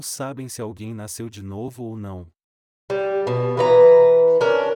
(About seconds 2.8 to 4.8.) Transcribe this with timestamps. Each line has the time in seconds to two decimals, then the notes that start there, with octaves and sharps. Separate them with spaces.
2.90 G3
3.27 B2
3.57 E3 B4 A#5
4.41 C#4 D4 A#4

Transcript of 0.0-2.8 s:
sabem se alguém nasceu de novo ou não.